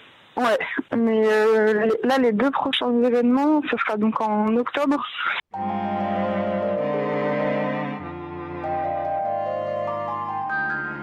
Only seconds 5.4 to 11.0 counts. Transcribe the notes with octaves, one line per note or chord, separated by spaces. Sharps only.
G2 F3 G#3 C4 G5 A#5
F5 G#5
D#5 G5
D5 F5
C5 D#5
D5 F5
C5 D#5
A#4 D5
D3 G#3 C4 D#4 A#4
G#4 C5
A#4 D5
A#4 D5
C5 D#5
F2 D3 F3
D#5 G5
D5 F5
D#5 G5
G#2 D#3 A#3 F4 D5 F5
C5 D#5
D5 F5
A#5 D6
G#5 C6
G5 A#5
D2 D3 F3 G#3 D#4 D#6 G6
F6 G#6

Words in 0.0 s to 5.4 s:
ouais, mais euh, là les deux prochains événements, ce sera donc en octobre.